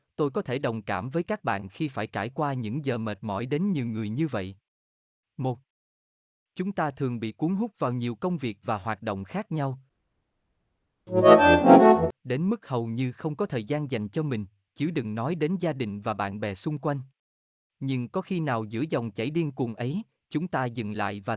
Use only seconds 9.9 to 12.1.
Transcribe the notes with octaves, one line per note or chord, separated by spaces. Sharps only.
A2 F#3
E3 A3 E4 F#4 C#5 D#5
F2 D4 G5 A5
C#3 E3 F#3 A#3 C4 C#4
A3 F#4
F2 E3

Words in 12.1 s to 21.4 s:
đến mức hầu như không có thời gian dành cho mình, chứ đừng nói đến gia đình và bạn bè xung quanh. Nhưng có khi nào giữa dòng chảy điên cuồng ấy, chúng ta dừng lại và